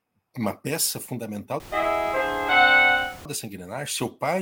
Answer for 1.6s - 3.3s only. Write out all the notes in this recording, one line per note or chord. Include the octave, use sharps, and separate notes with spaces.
E4 F#4 G#4 D#5 E5
D3 E3 G#4 C5
C4 D4 F#5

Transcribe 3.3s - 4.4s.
dessa engrenagem, seu pai,